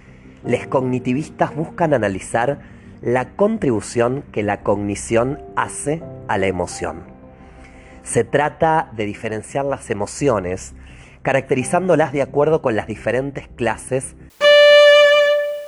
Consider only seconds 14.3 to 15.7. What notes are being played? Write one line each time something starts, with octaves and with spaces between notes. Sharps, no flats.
D5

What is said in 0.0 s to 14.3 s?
los cognitivistas buscan analizar la contribución que la cognición hace a la emoción. Se trata de diferenciar las emociones, caracterizándolas de acuerdo con las diferentes clases